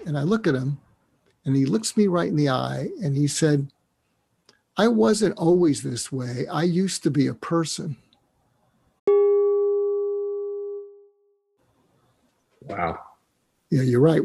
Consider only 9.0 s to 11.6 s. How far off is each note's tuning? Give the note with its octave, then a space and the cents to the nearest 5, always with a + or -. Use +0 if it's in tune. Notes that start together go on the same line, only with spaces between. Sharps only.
G#4 -40